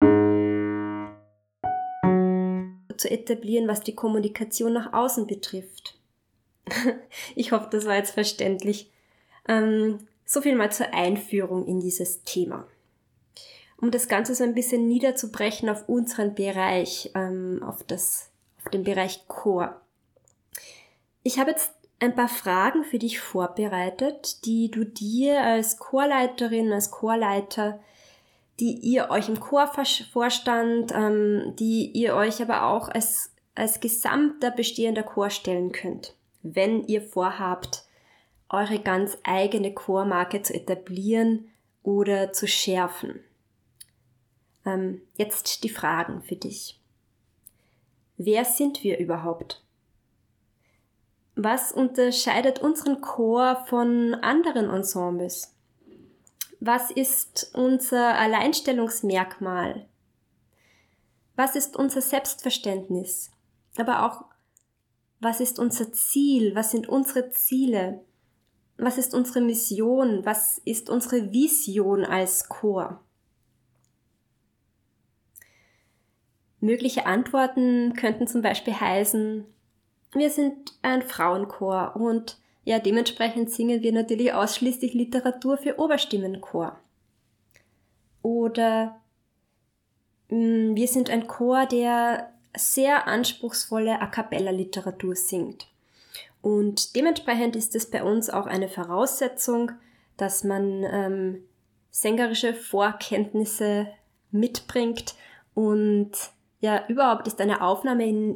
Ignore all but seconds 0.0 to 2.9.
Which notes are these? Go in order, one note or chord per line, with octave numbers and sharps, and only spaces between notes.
G#2
F#5
F#3